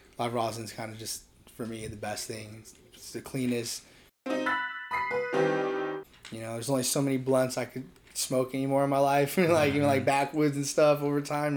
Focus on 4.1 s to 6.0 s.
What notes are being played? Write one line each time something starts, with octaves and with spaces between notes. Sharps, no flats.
C4 D#4
B5 E6 F#6 A6 B6
B5 D#6 B6 C7
B4
D#3 E3 G3 C4 D#4 G4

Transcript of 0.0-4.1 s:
Live rosin's kind of just for me the best thing. It's, it's the cleanest.